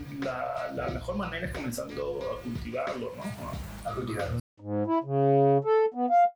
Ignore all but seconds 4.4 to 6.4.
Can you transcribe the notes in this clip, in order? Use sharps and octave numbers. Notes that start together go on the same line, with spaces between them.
G#2
E4
C#3
A4
B3
F5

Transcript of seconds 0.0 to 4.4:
la, la mejor manera es comenzando a cultivarlo, ¿no? A cultivarlo.